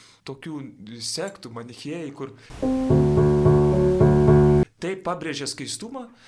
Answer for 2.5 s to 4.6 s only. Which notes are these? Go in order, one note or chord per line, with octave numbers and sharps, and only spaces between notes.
C4
D2
D2
D2
F#3
D2
D2